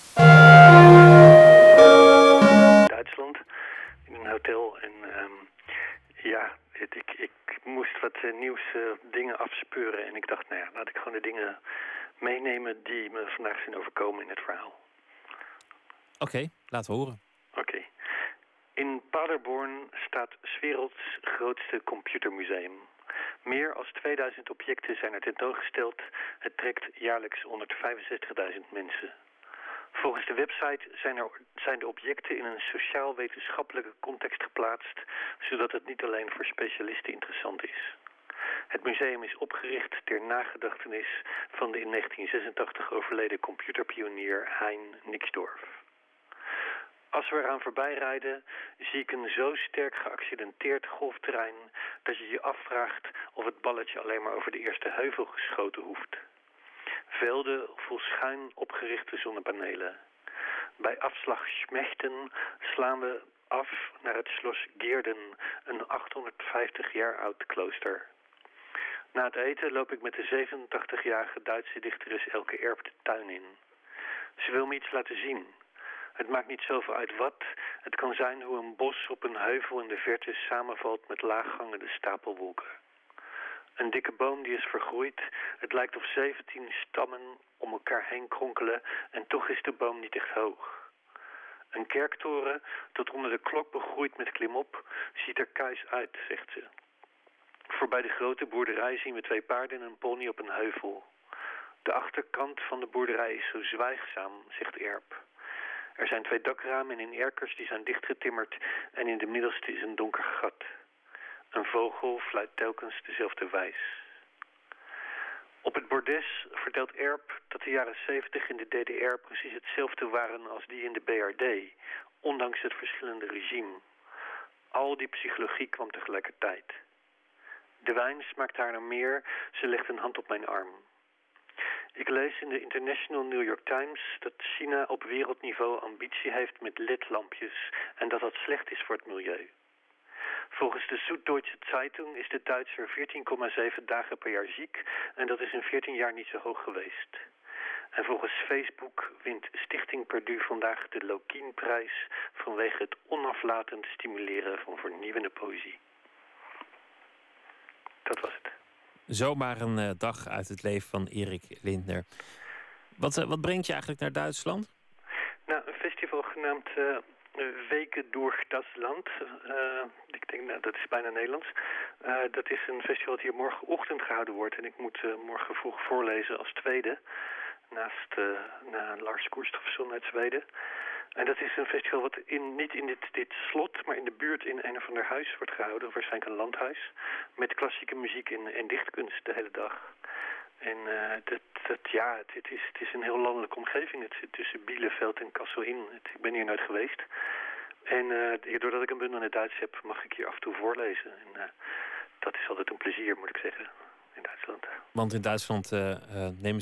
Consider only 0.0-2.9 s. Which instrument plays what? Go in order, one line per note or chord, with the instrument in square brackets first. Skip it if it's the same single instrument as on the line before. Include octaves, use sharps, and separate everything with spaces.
[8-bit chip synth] D#3 [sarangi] F5
[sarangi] F4
D#5
[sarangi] C#4 [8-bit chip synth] A#4 D6
[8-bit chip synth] G#3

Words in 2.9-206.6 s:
Duitsland in een hotel en um, ja, ik, ik, moest wat uh, nieuws uh, dingen afspeuren. En ik dacht, nou ja, laat ik gewoon de dingen meenemen die me vandaag zijn overkomen in het verhaal. Oké, okay, laten we horen. Oké. Okay. In Paderborn staat 's werelds grootste computermuseum. Meer dan 2000 objecten zijn er tentoongesteld. Het trekt jaarlijks 165.000 mensen. Volgens de website zijn, er, zijn de objecten in een sociaal-wetenschappelijke context geplaatst, zodat het niet alleen voor specialisten interessant is. Het museum is opgericht ter nagedachtenis van de in 1986 overleden computerpionier Hein Nixdorf. Als we eraan voorbij rijden, zie ik een zo sterk geaccidenteerd golfterrein dat je je afvraagt of het balletje alleen maar over de eerste heuvel geschoten hoeft velden vol schuin opgerichte zonnepanelen. Bij afslag Schmechten slaan we af naar het Schloss Geerden, een 850 jaar oud klooster. Na het eten loop ik met de 87-jarige Duitse dichteres Elke Erp de tuin in. Ze wil me iets laten zien. Het maakt niet zoveel uit wat. Het kan zijn hoe een bos op een heuvel in de verte samenvalt met laaghangende stapelwolken. Een dikke boom die is vergroeid. Het lijkt of 17 stammen om elkaar heen kronkelen en toch is de boom niet echt hoog. Een kerktoren, tot onder de klok begroeid met klimop, ziet er kuis uit, zegt ze. Voorbij de grote boerderij zien we twee paarden en een pony op een heuvel. De achterkant van de boerderij is zo zwijgzaam, zegt Erp. Er zijn twee dakramen in erkers die zijn dichtgetimmerd en in de middelste is een donker gat. Een vogel fluit telkens dezelfde wijs. Op het bordes vertelt Erp dat de jaren 70 in de DDR precies hetzelfde waren als die in de BRD, ondanks het verschillende regime. Al die psychologie kwam tegelijkertijd. De wijn smaakt haar naar meer, ze legt een hand op mijn arm. Ik lees in de International New York Times dat China op wereldniveau ambitie heeft met ledlampjes en dat dat slecht is voor het milieu. Volgens de Süddeutsche Zeitung is de Duitser 14,7 dagen per jaar ziek en dat is in 14 jaar niet zo hoog geweest. En volgens Facebook wint Stichting Perdu vandaag de Lokienprijs vanwege het onaflatend stimuleren van vernieuwende poëzie. Dat was het. Zomaar een eh, dag uit het leven van Erik Lindner. Wat, eh, wat brengt je eigenlijk naar Duitsland? Nou, een festival genaamd eh, Weken door das Land. Uh, ik denk, nou, dat is bijna Nederlands. Uh, dat is een festival dat hier morgenochtend gehouden wordt. En ik moet uh, morgen vroeg voorlezen als tweede. Naast na Lars Koerstofsson uit Zweden. En dat is een festival wat in, niet in dit, dit slot, maar in de buurt in een of ander huis wordt gehouden. Waarschijnlijk een landhuis. Met klassieke muziek en, en dichtkunst de hele dag. En uh, dat, ja, het, is, het is een heel landelijke omgeving. Het zit tussen Bielefeld en Kassel in. Het, ik ben hier nooit geweest. En uh, doordat ik een bundel in het Duits heb, mag ik hier af en toe voorlezen. En uh, dat is altijd een plezier, moet ik zeggen, in Duitsland. Want in Duitsland nemen